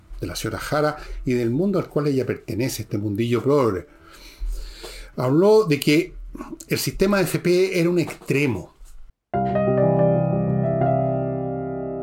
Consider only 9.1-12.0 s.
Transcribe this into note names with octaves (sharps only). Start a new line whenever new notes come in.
C2 F5
C2
D#5
C3
E3 D5
E3 D5
C3
C2
C2
C2 E5
C3 F5
E5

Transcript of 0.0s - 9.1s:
de la señora Jara y del mundo al cual ella pertenece, este mundillo progre. Habló de que el sistema de FP era un extremo,